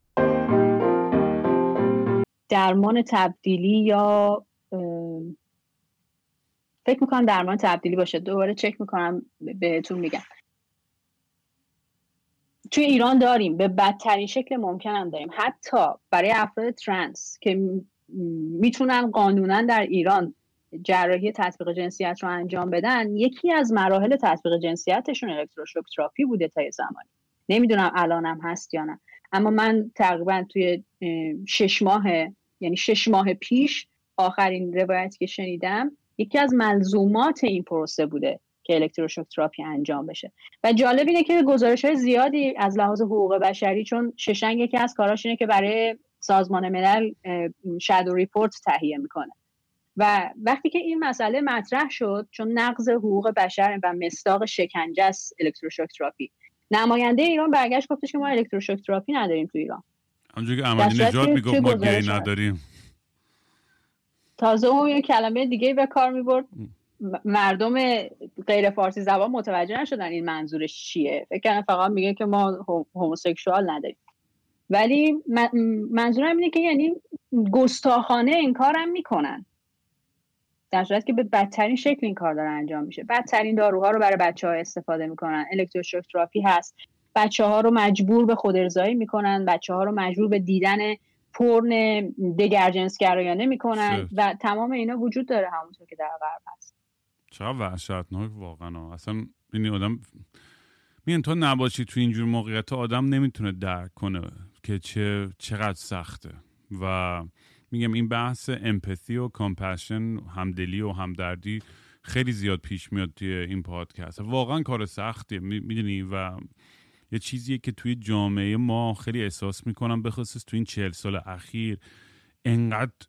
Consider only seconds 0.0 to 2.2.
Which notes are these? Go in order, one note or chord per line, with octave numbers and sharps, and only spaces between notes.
D#2 D#3 C4 G4 C5
A#2 G3 D#4 G4
F3 C4 F4 A#4
D#2 D#3 G3
C3 F3 C4
A#2 G3 C4
A#2 G3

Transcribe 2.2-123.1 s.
درمان تبدیلی یا فکر می‌کنم درمان تبدیلی باشه. دوباره چک می‌کنم بهتون میگم. توی ایران داریم. به بدترین شکل ممکن هم داریم. حتی برای افراد ترنس که می‌تونن قانونا در ایران جراحی تطبیق جنسیت رو انجام بدن یکی از مراحل تطبیق جنسیتشون الکتروشوک تراپی بوده تا زمانی. نمی‌دونم الانم هست یا نه. اما من تقریبا توی شش ماه یعنی شش ماه پیش آخرین روایتی که شنیدم یکی از ملزومات این پروسه بوده که الکتروشوک تراپی انجام بشه. و جالب اینه که گزارش های زیادی از لحاظ حقوق بشری چون شش‌رنگ یکی از کاراش اینه که برای سازمان ملل shadow report تهیه می‌کنه. و وقتی که این مسئله مطرح شد چون نقض حقوق بشر و مصداق شکنجه است الکتروشوک تراپی نماینده ایران برگشت گفتش که ما الکتروشوک تراپی نداریم تو ایران. اونجوری که عملی نجات می‌گفت ما گی نداریم. تازه اون یه کلمه دیگه به کار می‌برد. مردم غیر فارسی زبان متوجه نشدن این منظورش چیه. فکر کنم فقط میگه که ما هوموسکشوال نداریم. ولی منظورم اینه که یعنی گستاخانه این کارم می‌کنن. در صورت که به بدترین شکل این کار داره انجام میشه. بدترین داروها رو برای بچه ها استفاده می‌کنن. الکتروشوک تراپی هست. بچه ها رو مجبور به خود ارزایی می‌کنن. بچه ها رو مجبور به دیدن پرن دگرجنسگرایانه می‌کنن و تمام اینا وجود داره همونطور که در غرب هست. چقدر وحشتناک واقعا. اصلا این آدم میگن تو نباشی تو اینجور موقعیت آدم نمی‌تونه درک کنه که چه چقدر سخته. و میگم این بحث امپاتی و کامپشن همدلی و همدردی خیلی زیاد پیش میاد توی این پادکست. واقعا کار سختیه می‌دونی؟ و یه چیزیه که توی جامعه ما خیلی احساس می‌کنم خصوص توی این چهل سال اخیر انقدر